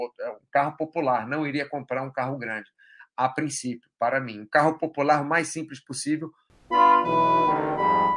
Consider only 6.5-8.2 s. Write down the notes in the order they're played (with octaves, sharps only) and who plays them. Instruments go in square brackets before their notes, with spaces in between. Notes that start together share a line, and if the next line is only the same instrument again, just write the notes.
[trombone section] B3 D4 F4 [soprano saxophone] B5
[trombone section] B1 E3 [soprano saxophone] B4
[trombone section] A1 D3 D#3
[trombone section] F2 G#2 G3 [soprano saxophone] B5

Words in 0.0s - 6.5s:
outro, é, um carro popular, não iria comprar um carro grande a princípio, para mim. Um carro popular mais simples possível